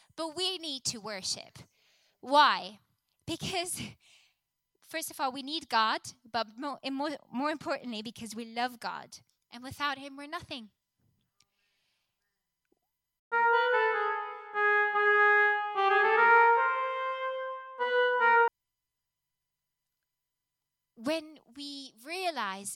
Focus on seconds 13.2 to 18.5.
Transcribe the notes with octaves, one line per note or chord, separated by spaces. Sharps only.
A#4
B4
A4
G#4
G#4
G#4
G4
G#4
A4
A#4
C5
B4
A#4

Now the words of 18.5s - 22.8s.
When we realize,